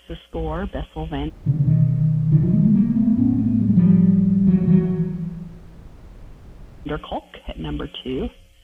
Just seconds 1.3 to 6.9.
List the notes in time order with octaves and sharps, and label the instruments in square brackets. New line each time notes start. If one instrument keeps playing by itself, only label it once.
[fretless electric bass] B2 D3
D3
D#3
D3 E3
D#3 F3
G#3 A#3
G3 A3
G#3 A#3
A3 B3
A2 B3 C#4
C4
A3 B3
G3
G#3
F3 G3
E3 F#3
G3
E3 F#3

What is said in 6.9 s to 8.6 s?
der Kolk at number two.